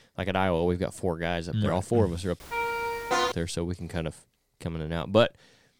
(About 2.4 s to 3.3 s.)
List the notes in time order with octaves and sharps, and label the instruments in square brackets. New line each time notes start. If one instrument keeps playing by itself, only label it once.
[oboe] A#4
[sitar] B3 F4